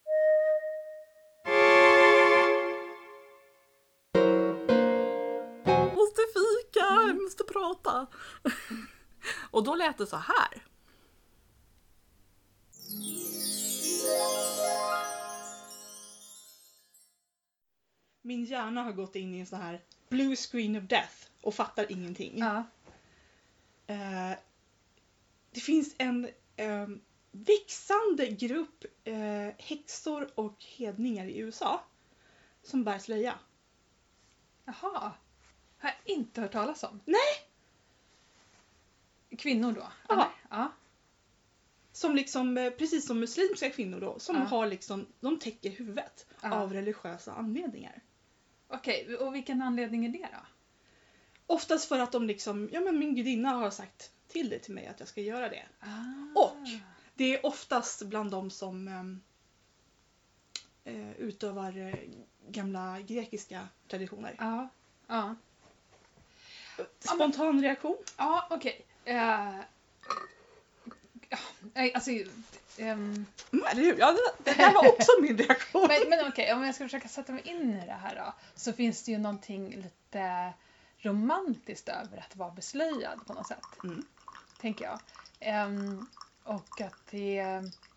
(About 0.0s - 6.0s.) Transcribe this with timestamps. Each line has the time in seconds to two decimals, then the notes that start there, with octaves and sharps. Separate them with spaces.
0.07 D#5
1.48 F4 G#4 C#5 A5 C6 D6
4.15 F#3 E4 A#4 C5
4.69 A#3 D4 B4 C5
5.65 E2 B2 F#3 F#4 C5 G#5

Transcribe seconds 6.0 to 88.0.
måste fika, Mm. vi måste prata. och då lät det så här. Min hjärna har gått in i en sån här blue screen of death och fattar ingenting. Ja. Eh, det finns en eh, växande grupp eh, häxor och hedningar i USA som bär slöja. Jaha. Har jag inte hört talas om. Nej! Kvinnor då? Eller? ja. Som liksom, eh, precis som muslimska kvinnor då, som Ja. har liksom, de täcker huvudet Ja. av religiösa anledningar. Okej, och vilken anledning är det då? Oftast för att de liksom, ja men min gudinna har sagt till det till mig att jag ska göra det. Ah. Och det är oftast bland de som ehm, eh, utövar eh, gamla grekiska traditioner. Ja. Ja, Spontan reaktion? ja okej. Eh, ja, nej, alltså... Mm, eller hur? Ja, det, här var också min reaktion. men men okej, om jag ska försöka sätta mig in i det här då. Så finns det ju någonting lite romantiskt över att vara beslöjad på något sätt. Mm. Tänker jag. Ehm, och att det...